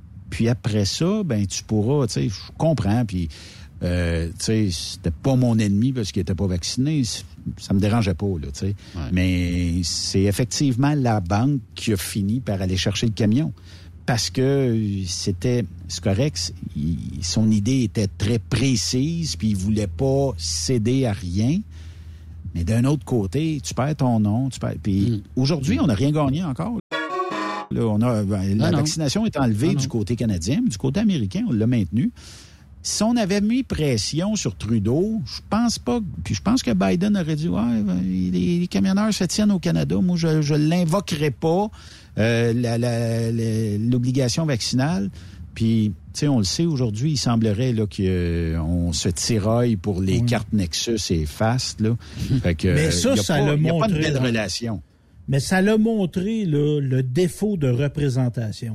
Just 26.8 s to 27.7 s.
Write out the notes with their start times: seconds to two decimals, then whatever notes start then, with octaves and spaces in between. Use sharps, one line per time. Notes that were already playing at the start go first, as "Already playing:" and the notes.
26.91 D#4 A#4 C#5
27.10 F4 F#4
27.30 G#2 G3 D#4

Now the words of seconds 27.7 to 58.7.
Là. On a ben, la Ah non. vaccination est enlevée Ah non. du côté canadien, mais du côté américain, on l'a maintenu. Si on avait mis pression sur Trudeau, je pense pas. Puis je pense que Biden aurait dit ouais, ben, les, les camionneurs se tiennent au Canada. Moi, je, je l'invoquerai pas euh, la- la- la- l'obligation vaccinale. Puis, tu sais, on le sait aujourd'hui, il semblerait là qu'on se tiraille pour les cartes Nexus et Fast. Là. Fait que, Mais ça, y a ça pas, l'a y a pas montré, de belle relation. Mais ça l'a montré là, le défaut de représentation.